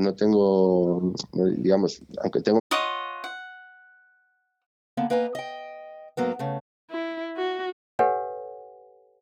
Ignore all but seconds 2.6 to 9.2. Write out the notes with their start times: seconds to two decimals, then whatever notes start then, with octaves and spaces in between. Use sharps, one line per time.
2.71 F4 C#5 D#5 F#5
3.24 F#5
4.97 D3 A#3 B3
5.10 A#3 B4 D#5 G#5 A#5
5.35 D#5 G5
6.17 G#2 F#3 A#3 B3
6.39 C#3 A3
6.90 E4
7.37 F#4
7.99 G4 A4 B4 C#5 F#5 G#5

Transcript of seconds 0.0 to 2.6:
no tengo, digamos, aunque tengo